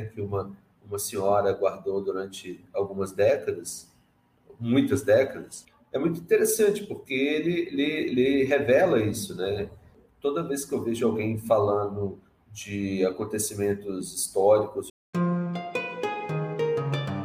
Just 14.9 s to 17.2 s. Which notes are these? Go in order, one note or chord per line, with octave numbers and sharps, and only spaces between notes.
F3
F5
B4
G#4
D#3
A#4
C#3
D5
G2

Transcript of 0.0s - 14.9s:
que uma uma senhora guardou durante algumas décadas, muitas décadas, é muito interessante, porque ele, ele, ele revela isso, né? Toda vez que eu vejo alguém falando de acontecimentos históricos